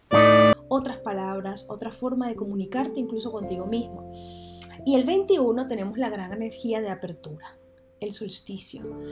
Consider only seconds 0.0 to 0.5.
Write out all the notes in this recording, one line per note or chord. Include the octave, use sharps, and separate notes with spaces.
A2 A3 D#4 D5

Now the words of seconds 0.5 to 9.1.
otras palabras, otra forma de comunicarte incluso contigo mismo. Y el 21 tenemos la gran energía de apertura el solsticio.